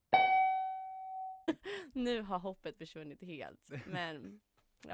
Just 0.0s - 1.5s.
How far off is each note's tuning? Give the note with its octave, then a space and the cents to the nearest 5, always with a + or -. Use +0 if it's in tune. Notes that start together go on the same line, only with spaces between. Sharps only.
F#5 +40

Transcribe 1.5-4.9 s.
nu har hoppet försvunnit helt. Men Ja.